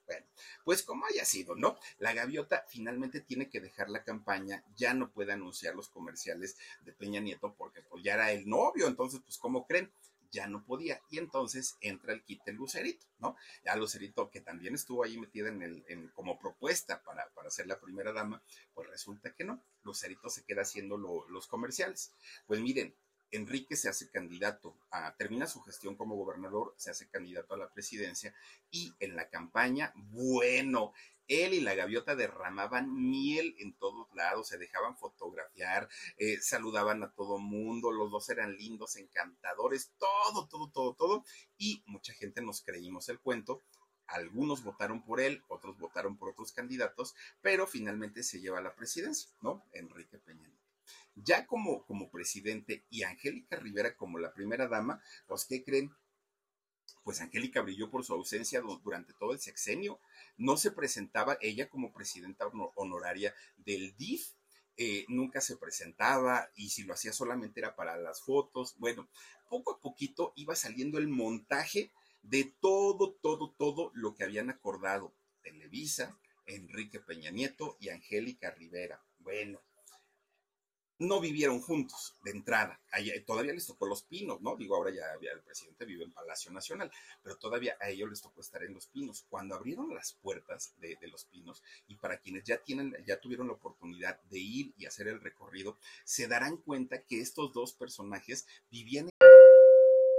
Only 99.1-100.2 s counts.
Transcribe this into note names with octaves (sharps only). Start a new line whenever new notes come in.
C5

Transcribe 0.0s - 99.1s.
Bueno, pues como haya sido, ¿no? La gaviota finalmente tiene que dejar la campaña, ya no puede anunciar los comerciales de Peña Nieto porque pues ya era el novio, entonces pues ¿cómo creen? ya no podía. Y entonces entra el el Lucerito, ¿no? Ya Lucerito, que también estuvo ahí metida en el, en, como propuesta para, para ser la primera dama, pues resulta que no. Lucerito se queda haciendo los comerciales. Pues miren, Enrique se hace candidato, a, termina su gestión como gobernador, se hace candidato a la presidencia y en la campaña, bueno, él y la gaviota derramaban miel en todos lados, se dejaban fotografiar, eh, saludaban a todo mundo, los dos eran lindos, encantadores, todo, todo, todo, todo. Y mucha gente nos creímos el cuento. Algunos votaron por él, otros votaron por otros candidatos, pero finalmente se lleva a la presidencia, ¿no? Enrique Peña Ya como, como presidente y Angélica Rivera como la primera dama, pues, ¿qué creen? Pues Angélica brilló por su ausencia durante todo el sexenio. No se presentaba ella como presidenta honoraria del DIF. Eh, nunca se presentaba y si lo hacía solamente era para las fotos. Bueno, poco a poquito iba saliendo el montaje de todo, todo, todo lo que habían acordado Televisa, Enrique Peña Nieto y Angélica Rivera. Bueno, no vivieron juntos de entrada. todavía les tocó Los Pinos, ¿no? Digo, ahora ya, el presidente vive en Palacio Nacional, pero todavía a ellos les tocó estar en Los Pinos. Cuando abrieron las puertas de, Los Pinos, y para quienes ya tienen, ya tuvieron la oportunidad de ir y hacer el recorrido, se darán cuenta que estos dos personajes vivían